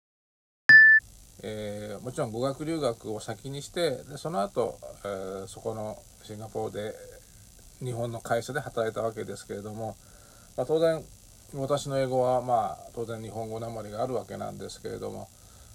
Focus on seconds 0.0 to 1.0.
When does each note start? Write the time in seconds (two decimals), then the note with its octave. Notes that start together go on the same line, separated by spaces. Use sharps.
0.69 A6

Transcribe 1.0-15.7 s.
えーもちろん語学留学を先にしてでその後、えーそこのシンガポールで日本の会社で働いたわけですけれども、まあ、当然私の英語はまあ当然日本語なまりがあるわけなんですけれども